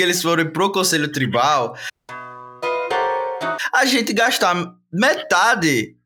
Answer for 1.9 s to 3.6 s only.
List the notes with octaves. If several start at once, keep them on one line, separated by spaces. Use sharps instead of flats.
B2
F4 B4 D#5
G4 A4 A#4 C5 C#5 F#5
E3 C#4 D#4 F#4